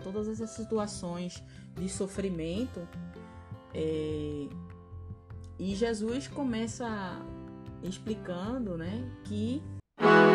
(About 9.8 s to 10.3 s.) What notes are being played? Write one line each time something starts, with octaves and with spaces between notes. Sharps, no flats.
E3 G#3 B3 F#4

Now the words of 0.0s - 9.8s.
Todas essas situações de sofrimento. É... E Jesus começa explicando, né, que